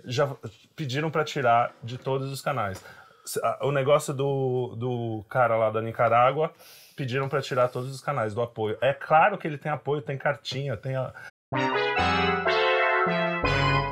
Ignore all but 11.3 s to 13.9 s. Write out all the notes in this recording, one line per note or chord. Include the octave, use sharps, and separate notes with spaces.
C3 D4 A#5
G#4 B4
F2 G3 G#4 F#5 E6
F#4 A4 C5 E5 F5
F3 E5
G1 C#3 B4 C6 D#7